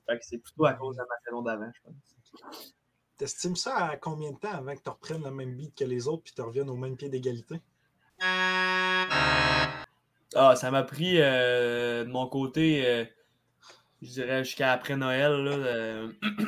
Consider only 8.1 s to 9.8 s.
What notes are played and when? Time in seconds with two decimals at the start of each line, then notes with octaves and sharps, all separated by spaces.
8.20 F#3 A#5 G#6
9.10 D2 C3 D#4 G#5 E6 F6